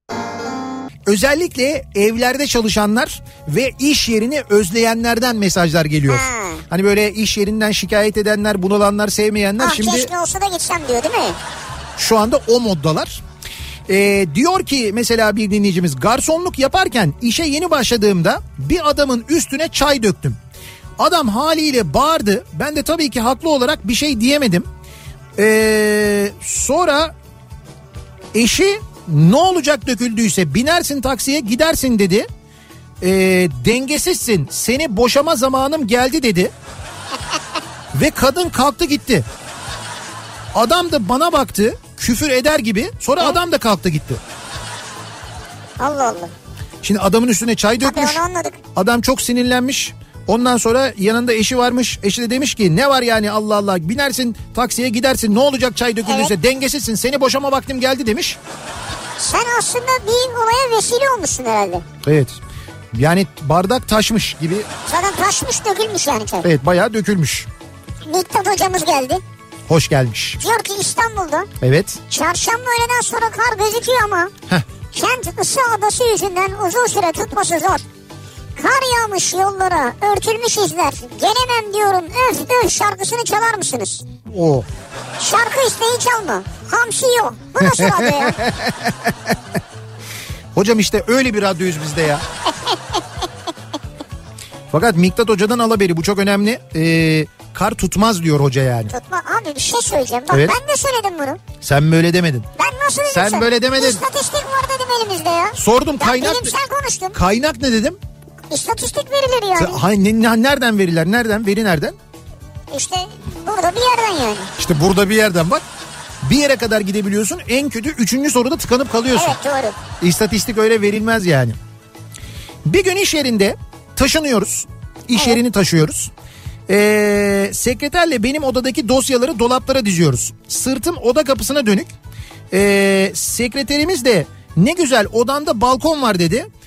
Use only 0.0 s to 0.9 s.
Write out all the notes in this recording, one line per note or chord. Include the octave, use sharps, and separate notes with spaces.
G2 F3 G#3 A#3
A#3
C4